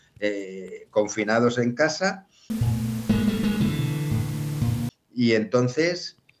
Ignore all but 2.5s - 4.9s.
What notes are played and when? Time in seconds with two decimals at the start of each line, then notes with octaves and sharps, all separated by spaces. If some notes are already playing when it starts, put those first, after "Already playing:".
Already playing: A3 B3
2.61 A#2
3.09 A2 G#3 A#3
3.27 G3 A3
3.43 G#3 A#3
3.60 B2 D3 E3
4.11 A2
4.61 A#2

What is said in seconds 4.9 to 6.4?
y entonces,